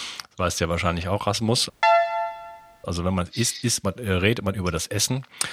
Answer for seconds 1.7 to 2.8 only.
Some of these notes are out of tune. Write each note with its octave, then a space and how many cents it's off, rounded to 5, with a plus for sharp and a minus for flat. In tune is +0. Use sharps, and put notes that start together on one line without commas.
F5 -45 A5 +0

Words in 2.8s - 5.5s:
Also wenn man isst, isst man, äh, redet man über das Essen.